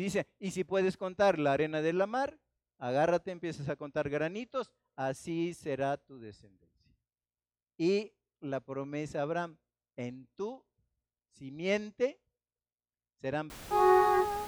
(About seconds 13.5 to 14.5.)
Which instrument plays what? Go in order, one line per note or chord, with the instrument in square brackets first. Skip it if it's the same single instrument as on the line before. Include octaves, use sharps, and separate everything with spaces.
[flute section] F#4 [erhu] G#4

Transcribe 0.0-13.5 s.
dice, y si puedes contar la arena de la mar, agárrate, empiezas a contar granitos, así será tu descendencia. Y la promesa a Abraham, en tu simiente serán